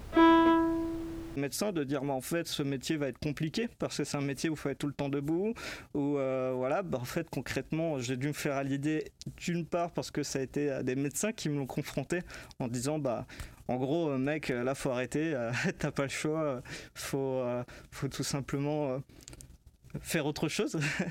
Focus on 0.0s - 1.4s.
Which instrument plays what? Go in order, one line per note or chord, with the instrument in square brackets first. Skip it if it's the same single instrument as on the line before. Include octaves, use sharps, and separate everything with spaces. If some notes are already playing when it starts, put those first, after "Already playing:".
[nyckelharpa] E4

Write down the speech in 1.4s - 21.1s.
médecins, de dire, mais en fait, ce métier va être compliqué parce que c'est un métier où il faut être tout le temps debout. Ou euh, voilà, ben, en fait, concrètement, j'ai dû me faire à l'idée d'une part parce que ça a été des médecins qui me l'ont confronté en disant, bah, en gros, euh, mec, là, faut arrêter, euh, t'as pas le choix, faut, faut tout simplement faire autre chose.